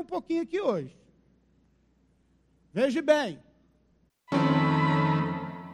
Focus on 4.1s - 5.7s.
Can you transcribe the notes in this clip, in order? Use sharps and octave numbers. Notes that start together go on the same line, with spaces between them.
F2 D#3 F3 A3 C4 C#4 B5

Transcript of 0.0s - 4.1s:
pouquinho aqui hoje. Veja bem.